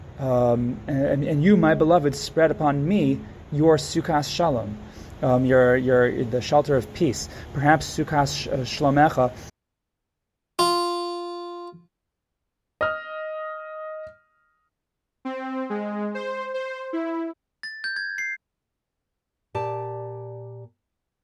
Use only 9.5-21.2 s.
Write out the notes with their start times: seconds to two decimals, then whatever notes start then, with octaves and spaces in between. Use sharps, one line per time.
10.59 F4
12.81 D#5 F6
15.25 C4
15.70 G#3
16.15 C5
16.54 C5
16.93 E4
17.63 A6
17.84 G6
17.96 G#6
18.18 C7
19.55 A#2 G4 D5 A5